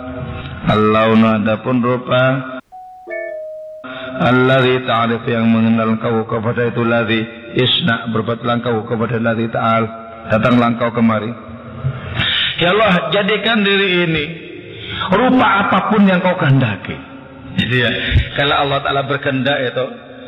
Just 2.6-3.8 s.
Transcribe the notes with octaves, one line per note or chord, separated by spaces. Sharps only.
F#5
F4 A4 D#5 E5 A6 C#7
D#5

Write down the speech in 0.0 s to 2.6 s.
Al-laun adapun rupa